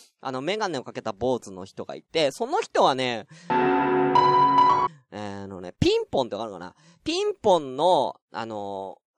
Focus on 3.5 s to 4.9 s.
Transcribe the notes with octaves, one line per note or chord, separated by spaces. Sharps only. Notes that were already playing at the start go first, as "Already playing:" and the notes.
Already playing: D2 C#3 F#3 B3 A5
B5
B5
C#6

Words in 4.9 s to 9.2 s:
えーあのね、ピンポンってわかるかな？ピンポンの、あの